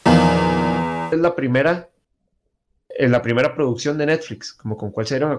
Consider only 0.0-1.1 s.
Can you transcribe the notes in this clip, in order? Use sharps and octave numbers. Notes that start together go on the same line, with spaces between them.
E2 A#2 D#3 F3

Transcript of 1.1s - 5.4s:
es la primera, eh, la primera producción de Netflix? Como con cuál se dieron a